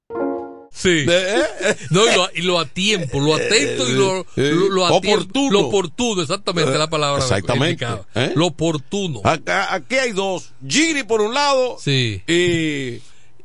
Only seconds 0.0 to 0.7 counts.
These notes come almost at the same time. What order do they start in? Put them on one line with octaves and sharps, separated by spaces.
A#4 F4 C#4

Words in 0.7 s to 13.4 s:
Sí. No, y lo, y lo a tiempo, lo atento y lo, Eh, lo, lo tiempo, oportuno. Lo oportuno, exactamente la palabra. Exactamente. ¿Eh? Lo oportuno. Acá, aquí hay dos. Giri por un lado. Sí. Y,